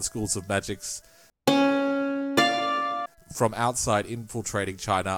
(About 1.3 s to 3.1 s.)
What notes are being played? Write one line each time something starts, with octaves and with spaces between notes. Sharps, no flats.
C#4
D5 F5